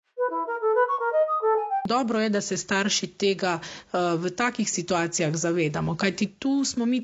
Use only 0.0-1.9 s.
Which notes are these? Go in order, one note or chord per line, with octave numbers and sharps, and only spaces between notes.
B4
E4
A#4
A4
B4
C#6
A#4
D#5
D#6
A4
G#5
G5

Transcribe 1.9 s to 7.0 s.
dobro je, da se starši tega uh, v takih situacijah zavedamo, kajti tu smo mi